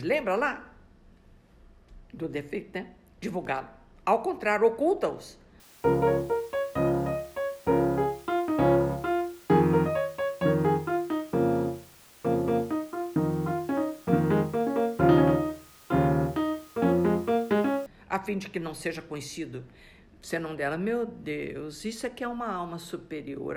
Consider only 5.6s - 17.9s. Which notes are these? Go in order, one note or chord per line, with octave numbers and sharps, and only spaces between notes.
C#2 C#3 F3 A#4
A#4
C#5
A#4
C#5
C#2 C#3 F3 D#5
D#5
C#5
C#2 C#3 F3 A#4
G#4
F4
D#4
C#2 C#3 F3 C#4
F4
F2 D#3 G#4
A#4
D#5
C#5
C#5
F2 D#3 C#5
G#4
F4
D#4
F2 C#3 F3 A#3
F2 C#3 F3 A#3
A#3
D#4
F4
F2 D#3 D#4
F4
C#4
D#4
F2 A#3
D#3
G#3
A#3
C#4
A#3
D#2 C#3 F3 F4
D#4
C#4
D#4
D#2 C#3 F3 F4
D#4
A#3
F2 F3 C#4
G#3
A#3
G#3
C#4